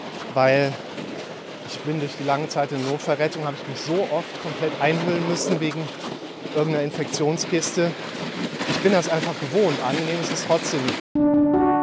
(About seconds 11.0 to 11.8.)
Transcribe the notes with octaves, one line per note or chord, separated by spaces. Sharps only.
D4
D4
F#4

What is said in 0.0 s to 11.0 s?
weil ich bin durch die lange Zeit in Notfallrettung, habe ich mich so oft komplett einhüllen müssen wegen irgendeiner Infektionskiste. Ich bin das einfach gewohnt. Angenehm ist es trotzdem nicht.